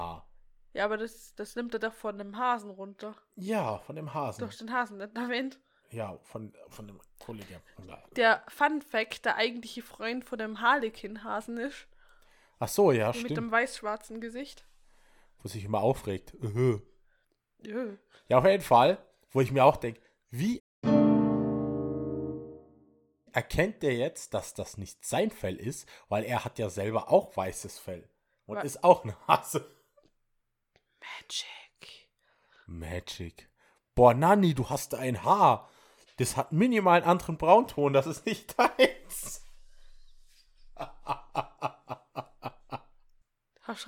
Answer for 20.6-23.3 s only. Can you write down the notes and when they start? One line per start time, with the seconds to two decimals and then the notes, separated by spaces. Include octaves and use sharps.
20.83 D#2 C3 D#3 A3 B3 D4